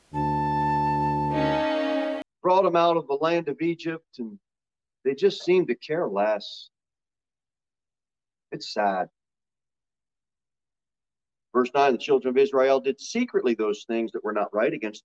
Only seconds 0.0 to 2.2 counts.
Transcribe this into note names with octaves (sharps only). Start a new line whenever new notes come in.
D2 A5
A#3 C#4 D#4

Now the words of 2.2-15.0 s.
brought him out of the land of Egypt, and they just seemed to care less. It's sad. Verse 9 the children of Israel did secretly those things that were not right against